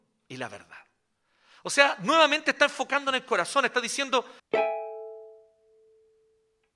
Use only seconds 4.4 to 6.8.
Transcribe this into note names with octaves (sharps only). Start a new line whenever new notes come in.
A4 E5 G5 G#5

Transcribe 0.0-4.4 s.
y la verdad. O sea, nuevamente está enfocando en el corazón, está diciendo,